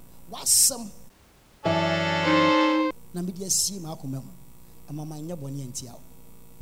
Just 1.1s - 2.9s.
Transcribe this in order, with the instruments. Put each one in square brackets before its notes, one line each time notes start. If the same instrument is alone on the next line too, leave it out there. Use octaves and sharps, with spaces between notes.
[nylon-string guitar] F#2 E3 E5 [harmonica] C#4 D4 A4
[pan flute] D#4 [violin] C5